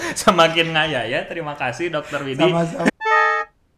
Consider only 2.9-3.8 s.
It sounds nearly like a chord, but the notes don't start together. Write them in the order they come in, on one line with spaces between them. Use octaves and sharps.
A5 A4 D#5 G#5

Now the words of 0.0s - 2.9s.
semakin ngaya ya. Terima kasih Dokter Widi. Sama-sama.